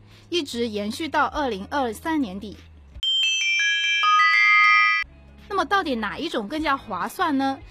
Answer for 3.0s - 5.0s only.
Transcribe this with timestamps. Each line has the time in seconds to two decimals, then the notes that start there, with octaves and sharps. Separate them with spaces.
3.03 G7
3.23 E7
3.41 D7
3.59 G#6
3.84 D7
4.03 D#6
4.19 B6
4.34 C7
4.64 D7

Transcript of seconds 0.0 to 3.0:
一直延续到二零二三年底。